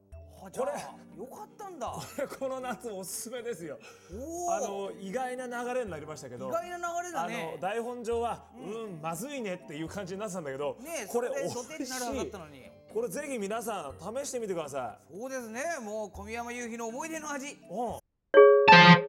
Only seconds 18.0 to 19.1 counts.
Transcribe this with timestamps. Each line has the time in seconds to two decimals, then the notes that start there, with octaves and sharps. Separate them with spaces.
18.34 G#4 C#5
18.69 C5 A5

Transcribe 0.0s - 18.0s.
あじゃあよかったんだ。この夏おすすめですよ。おおあの意外な流れになりましたけど。意外な流れだあねの台本上は、うん、まずいねっていう感じになってたんだけど、ねえこれそれ美味しいたのに。これぜひ皆さん試してみてくださそうですね。もう小宮山雄飛の思い出の味。うん。